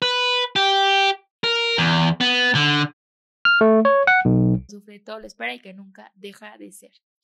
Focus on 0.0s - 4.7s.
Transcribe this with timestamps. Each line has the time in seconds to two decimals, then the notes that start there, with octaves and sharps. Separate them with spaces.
0.02 B4
0.56 G4
1.44 A#4
1.78 E2
2.21 B3
2.55 D3
3.45 F6
3.61 A3
3.85 C#5
4.07 F#5
4.25 B1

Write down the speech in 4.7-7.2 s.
sufre, todo lo espera y que nunca deja de ser.